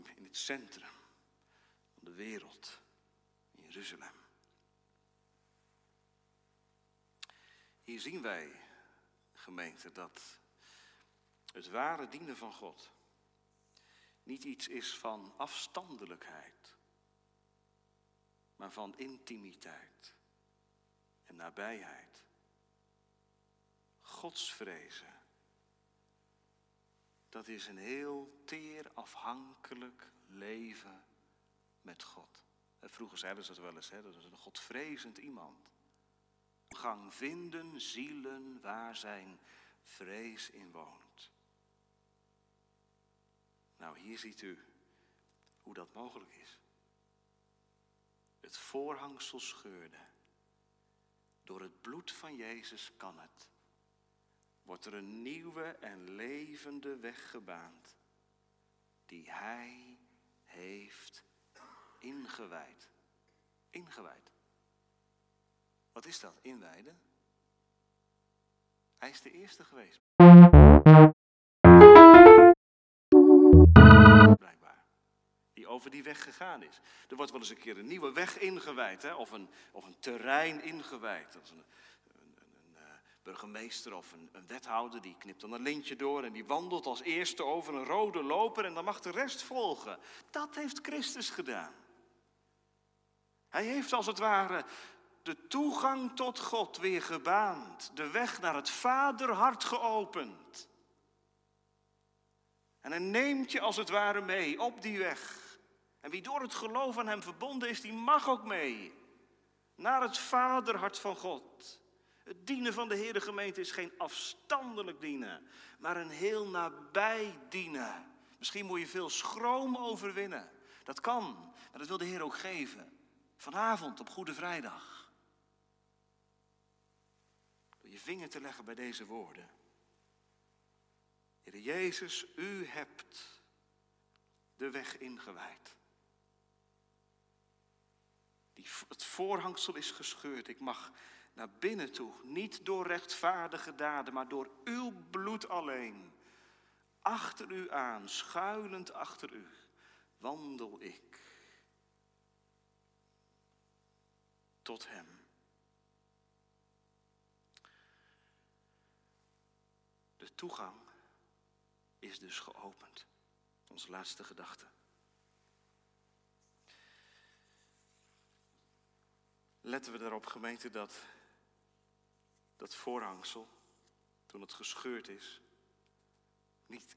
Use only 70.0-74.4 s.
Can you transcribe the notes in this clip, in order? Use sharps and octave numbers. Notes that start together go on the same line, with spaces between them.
F3
D2
D#3
F2
G#4
E4
F4
A4
F4
D4 F#4
E2
E2 G#2 C3 G#3 A3 B5 D#6 F#6